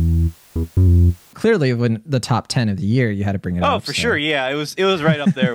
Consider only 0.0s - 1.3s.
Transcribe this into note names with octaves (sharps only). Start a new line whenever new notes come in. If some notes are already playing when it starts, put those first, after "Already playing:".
Already playing: E2
E2
F#2
F2